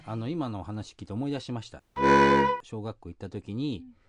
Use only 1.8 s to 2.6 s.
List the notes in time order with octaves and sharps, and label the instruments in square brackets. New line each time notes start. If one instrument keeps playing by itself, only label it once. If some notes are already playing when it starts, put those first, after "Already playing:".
[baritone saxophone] C#2 [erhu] B4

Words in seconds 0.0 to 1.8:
あの、今のお話聞いて思い出しました。